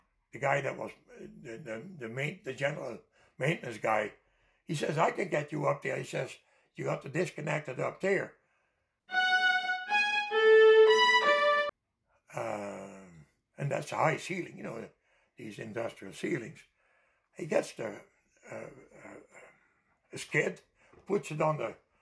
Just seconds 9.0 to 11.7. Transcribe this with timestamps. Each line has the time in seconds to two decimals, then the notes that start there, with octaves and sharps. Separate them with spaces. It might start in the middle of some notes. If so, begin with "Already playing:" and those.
9.14 F#5
9.90 G#5
10.33 A4
10.89 B5
11.24 D5